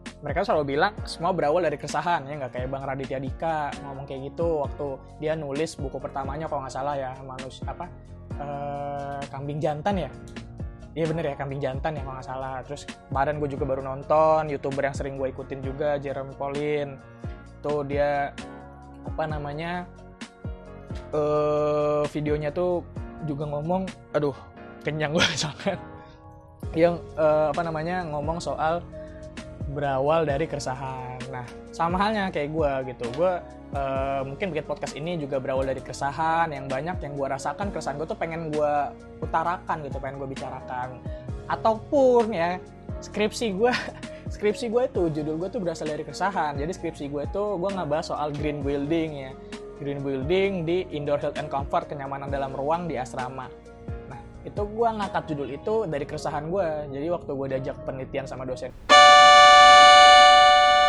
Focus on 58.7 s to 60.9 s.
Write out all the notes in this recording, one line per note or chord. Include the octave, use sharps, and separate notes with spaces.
D5 F#5